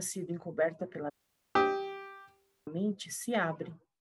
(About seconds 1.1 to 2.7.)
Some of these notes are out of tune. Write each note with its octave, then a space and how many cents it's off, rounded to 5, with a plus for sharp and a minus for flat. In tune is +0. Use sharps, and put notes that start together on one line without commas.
G4 +0 D#6 +30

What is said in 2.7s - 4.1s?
mente se abre.